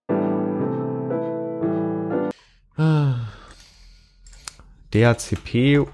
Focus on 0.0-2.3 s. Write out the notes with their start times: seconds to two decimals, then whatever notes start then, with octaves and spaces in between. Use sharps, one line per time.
0.09 A2 E3 G3 B3 D4
0.59 C3 E3 A3 C4
1.10 A3 E4 B4
1.61 A2 E3 G3
2.10 G3 B3 D4 F4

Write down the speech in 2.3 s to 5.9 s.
DHCP,